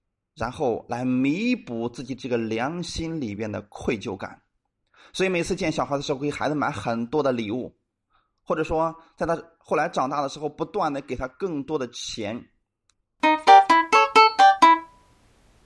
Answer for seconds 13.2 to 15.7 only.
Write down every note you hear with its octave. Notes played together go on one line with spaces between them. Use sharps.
D#4
G4 A#4 D5
E4
A4 C#5
A4
D5 G5
E4